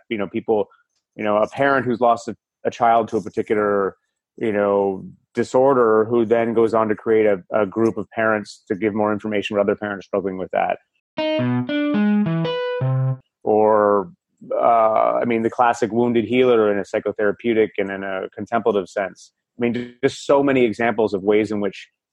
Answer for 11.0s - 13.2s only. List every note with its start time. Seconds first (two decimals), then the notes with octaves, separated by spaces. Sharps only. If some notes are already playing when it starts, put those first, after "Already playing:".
11.18 D#4
11.39 B2
11.69 D4
11.94 G#3
12.26 E3
12.45 B4
12.81 C3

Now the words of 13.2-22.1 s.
Or uh, I mean, the classic wounded healer in a psychotherapeutic and in a contemplative sense. I mean, just so many examples of ways in which,